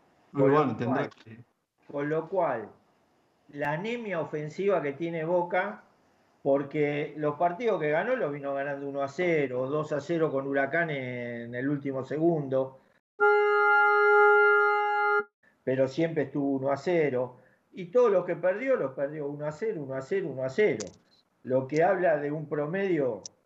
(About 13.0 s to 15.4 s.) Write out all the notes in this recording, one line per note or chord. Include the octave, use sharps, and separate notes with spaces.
G#4 F6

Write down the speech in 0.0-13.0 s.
Muy bueno, con lo cual, la anemia ofensiva que tiene Boca porque los partidos que ganó los vino ganando 1 a 0, 2 a 0 con Huracán en el último segundo,